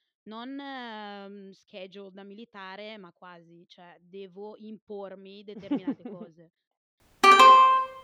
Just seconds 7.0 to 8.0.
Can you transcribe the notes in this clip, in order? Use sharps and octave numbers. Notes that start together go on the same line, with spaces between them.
G4
G5
C5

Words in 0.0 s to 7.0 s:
non, mhmm, schedule da militare, ma quasi, cioè devo impormi determinate cose.